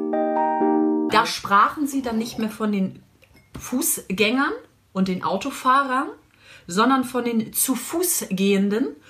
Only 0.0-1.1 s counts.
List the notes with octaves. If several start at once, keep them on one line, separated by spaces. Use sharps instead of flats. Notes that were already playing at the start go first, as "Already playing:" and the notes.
Already playing: A#3 D#4 G4
D#5 G5
G5 A#5
A#3 D#4 G4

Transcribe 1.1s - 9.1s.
da eigentlich. sprachen sie dann nicht mehr von den Fußgängern und den Autofahrern, sondern von den zu Fuß gehenden